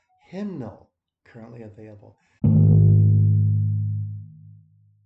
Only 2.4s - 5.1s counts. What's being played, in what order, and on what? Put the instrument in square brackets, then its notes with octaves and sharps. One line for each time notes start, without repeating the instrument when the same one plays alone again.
[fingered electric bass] G#2 D#3 A3